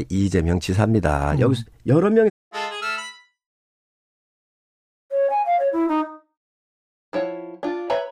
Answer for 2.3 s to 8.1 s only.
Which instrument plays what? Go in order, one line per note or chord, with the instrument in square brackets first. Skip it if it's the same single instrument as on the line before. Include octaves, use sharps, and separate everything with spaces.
[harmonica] G#3 F4 A4
G#4
A3 E6 F6
B5
[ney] C#5
G#5
F5
C#5
E4
D#4
[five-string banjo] F3 E4 C#5 F#5
D4 F4
B4 C#5 E5 A#5 B5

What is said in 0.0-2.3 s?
이재명 지사입니다. 음. 여기 여러 명의